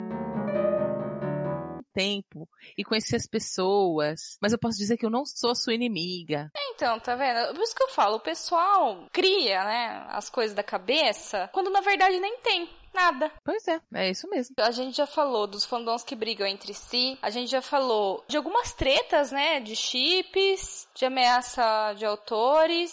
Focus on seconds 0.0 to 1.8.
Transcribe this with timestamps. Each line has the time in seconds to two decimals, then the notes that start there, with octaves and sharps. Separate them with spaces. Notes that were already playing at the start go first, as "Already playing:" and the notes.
Already playing: F#3 A3
0.10 D#2
0.33 C#3 E3 G#3
0.47 D5
0.54 F2 D#5
0.77 C3 D#3 G#3
0.99 D2
1.21 D3 F#3
1.44 E2